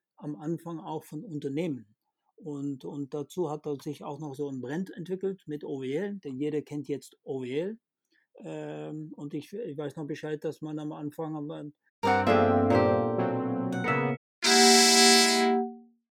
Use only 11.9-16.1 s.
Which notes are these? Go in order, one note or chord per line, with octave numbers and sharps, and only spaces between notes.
G2 C4 A#4 D5 F#5
F3 A#3 B3 D4 G#4 A4 E5 G5
A#2 G4 A#4 C5
B2 F#3 C4
F#5
C#3 A#3 B3 A#4 E5 C#7
G#3 A#3 E4 G4 F#5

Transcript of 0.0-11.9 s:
am Anfang auch von Unternehmen. Und, und dazu hat sich auch noch so ein Brand entwickelt mit OWL, denn jeder kennt jetzt OWL. Ähm, und ich, ich weiß noch Bescheid, dass man am Anfang,